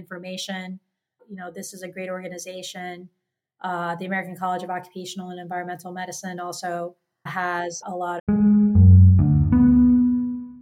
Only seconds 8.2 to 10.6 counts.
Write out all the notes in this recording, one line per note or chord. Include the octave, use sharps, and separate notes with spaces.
G#3
F#2
D2
B3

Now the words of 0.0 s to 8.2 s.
information you know, this is a great organization. Uh, the American College of Occupational and Environmental Medicine also has a lot